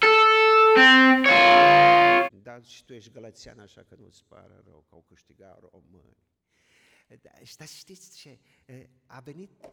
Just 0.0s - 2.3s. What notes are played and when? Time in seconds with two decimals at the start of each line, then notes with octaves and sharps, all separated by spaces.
0.03 A4
0.77 C4
1.26 F4 C#5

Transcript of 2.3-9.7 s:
Dar și tu ești gălățean, așa că nu-ți pare rău că au câștigat români. Dar știți ce? A venit